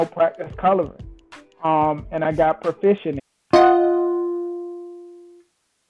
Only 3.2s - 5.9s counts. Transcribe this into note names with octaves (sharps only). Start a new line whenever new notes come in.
F4 D#5 F#5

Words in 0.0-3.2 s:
practice coloring. Um, and I got proficient